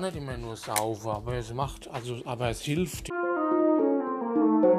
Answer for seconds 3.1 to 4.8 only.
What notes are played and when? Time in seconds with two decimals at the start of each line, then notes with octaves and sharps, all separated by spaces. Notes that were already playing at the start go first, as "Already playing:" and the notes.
Already playing: F4
3.23 C5
3.36 D#4
3.51 F4
3.78 C#4 A4
4.00 C4
4.07 A4
4.21 A#3
4.36 D#4
4.41 A3
4.63 F#3 C5